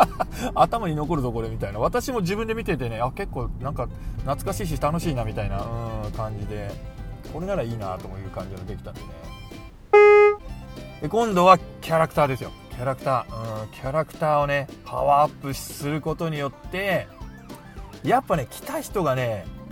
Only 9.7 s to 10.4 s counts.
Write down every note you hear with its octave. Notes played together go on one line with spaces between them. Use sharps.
G#4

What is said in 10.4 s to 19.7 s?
で今度はキャラクターですよキャラクター、うん、キャラクターをね、パワーアップすることによって、やっぱね、来た人がね、